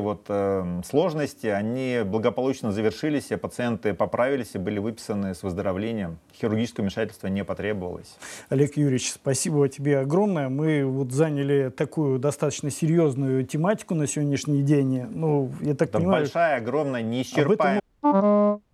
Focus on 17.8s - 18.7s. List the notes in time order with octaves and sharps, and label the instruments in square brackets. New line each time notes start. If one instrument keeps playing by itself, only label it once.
[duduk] D4
G3
G#3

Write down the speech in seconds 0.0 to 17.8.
вот э, сложности, они благополучно завершились, и пациенты поправились и были выписаны с выздоровлением. Хирургическое вмешательство не потребовалось. Олег Юрьевич, спасибо тебе огромное. Мы вот заняли такую достаточно серьезную тематику на сегодняшний день. Ну, я так Это понимаю, большая, огромная, неисчерпаемая